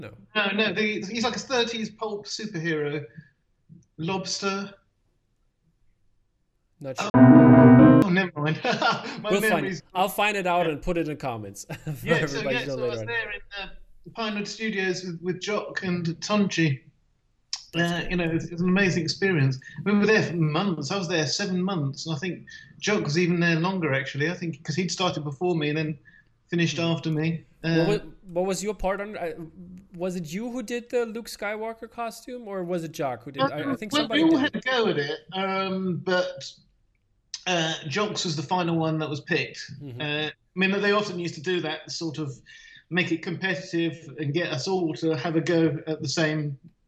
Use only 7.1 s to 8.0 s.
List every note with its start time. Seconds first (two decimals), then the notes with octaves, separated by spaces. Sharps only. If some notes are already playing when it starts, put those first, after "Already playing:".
7.14 C3 B3
7.30 D#3
7.35 B3
7.46 C3
7.53 A#3
7.57 C3 B3
7.79 D#3 C4